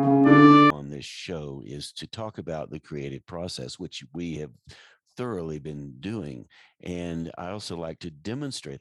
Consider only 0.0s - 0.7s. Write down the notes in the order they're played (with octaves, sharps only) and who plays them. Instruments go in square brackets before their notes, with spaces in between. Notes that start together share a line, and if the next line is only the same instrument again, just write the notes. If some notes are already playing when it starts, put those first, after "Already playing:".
Already playing: [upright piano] C#3
[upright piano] D3 [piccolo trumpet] D5